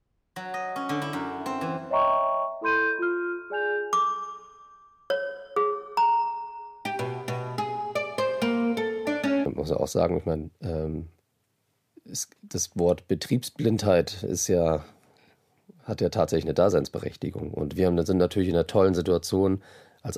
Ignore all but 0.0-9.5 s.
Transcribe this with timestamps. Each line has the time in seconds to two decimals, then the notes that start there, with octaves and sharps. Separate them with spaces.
0.36 F#3
0.54 D#5
0.76 C#4
0.89 D3
1.02 E4
1.13 F#2
1.46 C4
1.61 E3
1.90 C#5 D#5 E5 G5 A#5 C#6
2.61 E4 A4 B5 C6 G6 D#7
2.99 F4 F6
3.50 G#4 D5 G#5 G6 F7
3.93 D6
5.10 C#5
5.56 G#4
5.97 A#5
6.85 G4
6.99 B2
7.28 B2
7.58 G#4
7.95 D5
8.18 C5
8.42 A#3
8.77 A4
9.07 D4
9.24 C#4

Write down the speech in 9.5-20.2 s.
man muss auch sagen, ich meine, ähm, das Wort Betriebsblindheit ist ja, hat ja tatsächlich eine Daseinsberechtigung und wir haben, sind natürlich in einer tollen Situation als